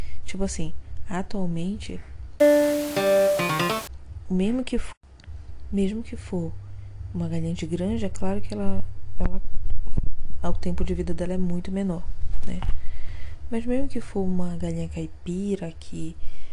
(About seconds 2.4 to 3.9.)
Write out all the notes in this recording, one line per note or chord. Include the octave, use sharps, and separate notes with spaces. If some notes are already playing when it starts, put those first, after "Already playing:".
Already playing: D4
G3
F3
D#3
F3
A3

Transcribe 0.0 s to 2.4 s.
tipo assim, atualmente,